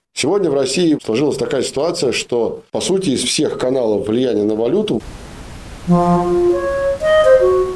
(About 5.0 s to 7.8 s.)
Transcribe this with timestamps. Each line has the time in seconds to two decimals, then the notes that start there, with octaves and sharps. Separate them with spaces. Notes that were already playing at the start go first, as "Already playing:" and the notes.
5.87 F3
6.24 F4
6.52 C#5
7.02 D#5
7.25 C5
7.41 F#4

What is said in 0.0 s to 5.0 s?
Сегодня в России сложилась такая ситуация, что, по сути, из всех каналов влияния на валюту